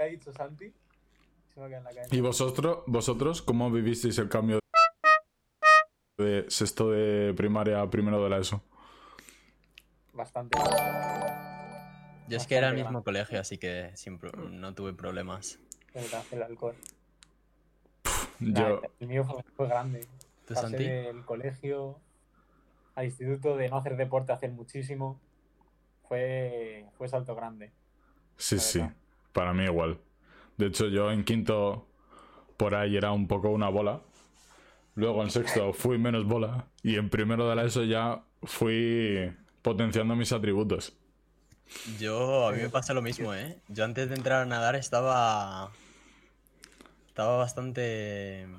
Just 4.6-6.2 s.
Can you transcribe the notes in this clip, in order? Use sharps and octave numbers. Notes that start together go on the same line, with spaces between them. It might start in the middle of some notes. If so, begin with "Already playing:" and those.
E5
D#5
D#5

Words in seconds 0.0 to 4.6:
ha dicho Santi. Se me ha quedado en la. ¿Y vosotros, vosotros cómo vivisteis el cambio